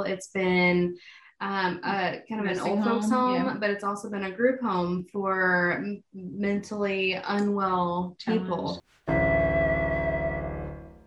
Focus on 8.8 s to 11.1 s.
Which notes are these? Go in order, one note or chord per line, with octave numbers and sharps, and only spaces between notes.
D1 A1 E5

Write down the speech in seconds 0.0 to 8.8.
It's been um, a kind of an Nursing old folks home, home, yeah. but it's also been a group home for m- mentally unwell people.